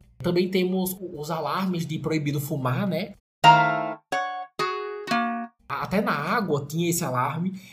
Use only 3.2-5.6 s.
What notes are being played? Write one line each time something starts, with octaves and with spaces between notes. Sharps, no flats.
D#3 A3 E4 C5 F5 A#5
C#5 F#5
F#4 G#4
A#3 F#4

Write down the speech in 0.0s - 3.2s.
Também temos os alarmes de proibido fumar, né?